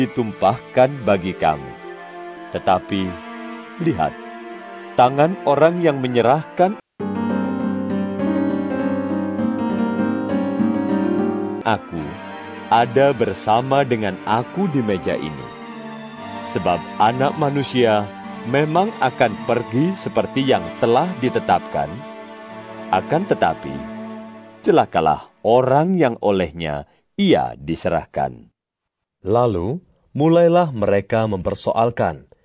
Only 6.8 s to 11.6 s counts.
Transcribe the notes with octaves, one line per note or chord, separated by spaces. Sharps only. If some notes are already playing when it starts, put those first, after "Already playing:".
G2 G#4
A#3
G3 C4
C4
G2 C4
G3
G2 C#4
D#4
C#4
G3
C4
G2 C#4
G3 D#4
G#2 C4
A#3
G3
A#3
G#2 C4
G3 C#4
G#2
C#4
G3 D#4
F4
G#2 G4